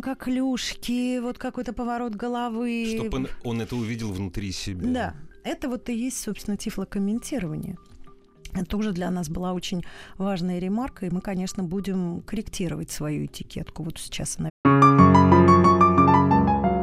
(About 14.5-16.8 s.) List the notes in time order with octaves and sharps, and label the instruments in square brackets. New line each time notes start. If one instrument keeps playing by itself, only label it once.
[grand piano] C#3 C#6
D6
F#2 C#6
B5
F3 B5
C#6
F#2 C#6
D6
C#3 D6
A5
B5
C#2 A5
G#5
F#3 F5